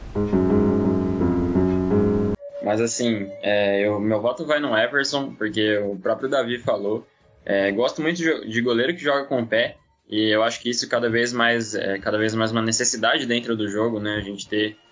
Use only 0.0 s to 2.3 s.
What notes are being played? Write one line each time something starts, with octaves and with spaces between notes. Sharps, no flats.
G#2
F#2
G#2
F#2
F#2
F2
F#2
G#2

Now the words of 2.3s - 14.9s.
mas assim, é, eu, meu voto vai no Everson, porque o próprio Davi falou. É, gosto muito de, goleiro que joga com o pé, e eu acho que isso cada vez mais é cada vez mais uma necessidade dentro do jogo, né? A gente ter